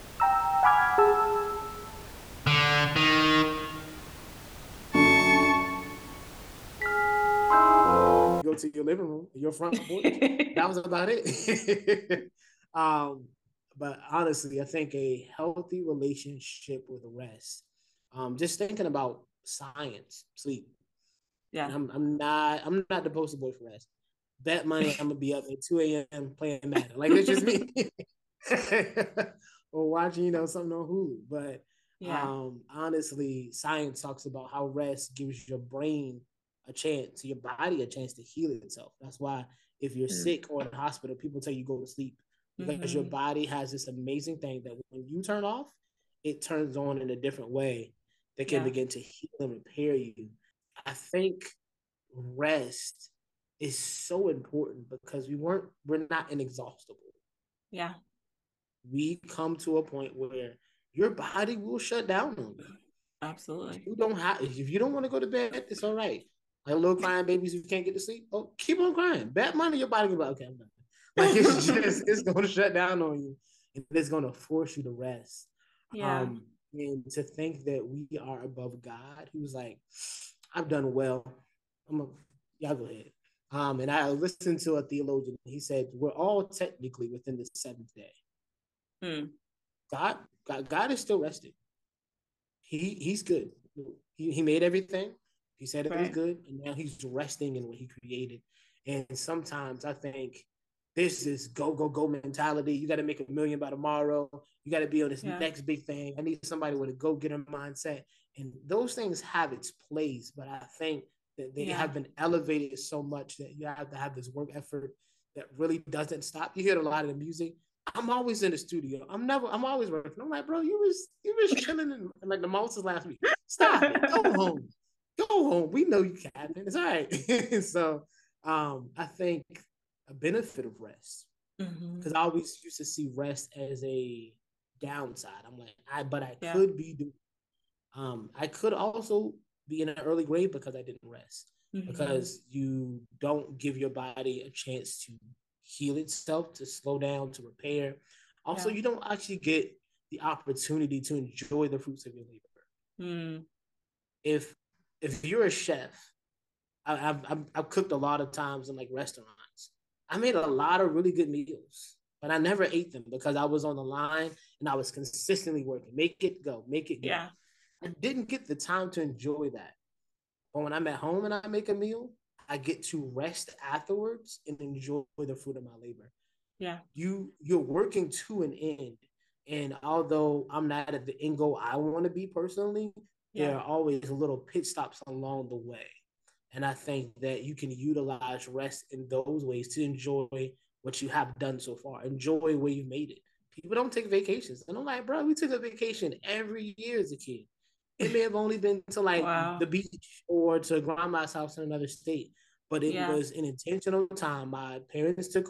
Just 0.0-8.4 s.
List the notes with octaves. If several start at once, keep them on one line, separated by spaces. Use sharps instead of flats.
G5 A#5 E6
F#5 G#5 B5 D6 F6 G#6
G#4 A5 E6
D3
D#3
F#2 D3 A5 C#6
G#4 F6 B6
C#4 D#4 E4 C6 E6 G6
F2 F3 C#4 F4 B4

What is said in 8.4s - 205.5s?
go to your living room, your front porch. that was about it. um, but honestly, I think a healthy relationship with rest um, just thinking about science, sleep. Yeah, I'm, I'm not I'm not the poster boy for rest. Bet money I'm gonna be up at 2 a.m. playing Madden. Like it's just me. or watching, you know, something on Hulu. But yeah. um, honestly, science talks about how rest gives your brain a chance, your body a chance to heal itself. That's why if you're mm. sick or in the hospital, people tell you go to sleep because mm-hmm. your body has this amazing thing that when you turn off, it turns on in a different way that can yeah. begin to heal and repair you. I think rest is so important because we weren't we're not inexhaustible. Yeah. We come to a point where your body will shut down on you. Absolutely. You don't have if you don't want to go to bed, it's all right. Like little crying babies who can't get to sleep. Oh, keep on crying. Bad money your body can be like, okay, I'm done. Like it's just it's gonna shut down on you and it's gonna force you to rest. Yeah. Um, and to think that we are above God, he was like, I've done well. I'm a, y'all go ahead. Um, and I listened to a theologian. He said, We're all technically within the seventh day. Hmm. God, God, God is still resting. He he's good. He, he made everything. He said it right. was good, and now he's resting in what he created. And sometimes I think this is go go go mentality. You got to make a million by tomorrow. You got to be on this yeah. next big thing. I need somebody with a go getter mindset, and those things have its place. But I think that they yeah. have been elevated so much that you have to have this work effort that really doesn't stop. You hear a lot of the music. I'm always in the studio. I'm never. I'm always working. I'm like, bro, you was you was chilling in, in like the Moses last week. Stop. Go home. Go home. We know you, Captain. It's all right. so um, I think a benefit of rest because mm-hmm. I always used to see rest as a downside. I'm like, I but I yeah. could be doing. Um, I could also be in an early grade because I didn't rest mm-hmm. because you don't give your body a chance to heal itself, to slow down, to repair. Also, yeah. you don't actually get the opportunity to enjoy the fruits of your labor. Mm. If if you're a chef, I, have I've I've cooked a lot of times in like restaurants I made a lot of really good meals, but I never ate them because I was on the line and I was consistently working. Make it go, make it go. Yeah. I didn't get the time to enjoy that. But when I'm at home and I make a meal, I get to rest afterwards and enjoy the fruit of my labor. Yeah. You you're working to an end. And although I'm not at the end goal I want to be personally, yeah. there are always little pit stops along the way. And I think that you can utilize rest in those ways to enjoy what you have done so far. Enjoy where you made it. People don't take vacations. And I'm like, bro, we took a vacation every year as a kid. It may have only been to like wow. the beach or to grandma's house in another state, but it yeah. was an intentional time. My parents took